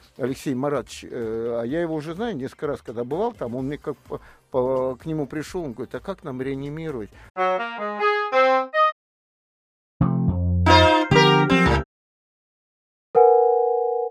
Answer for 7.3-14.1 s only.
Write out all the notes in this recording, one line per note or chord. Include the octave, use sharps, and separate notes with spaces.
F#3
A#3
G#3
G#4
C4
D#5
C3 F3 A3
F2
D#4 F4 C5
D3 F3 B3 G4 A#4
F3 F#3 C4
C#2 A2
A#4 B4 F#5 G#5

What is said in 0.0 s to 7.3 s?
Алексей Маратович, э, а я его уже знаю несколько раз, когда бывал там, он мне как по, по, к нему пришел, он говорит, а как нам реанимировать?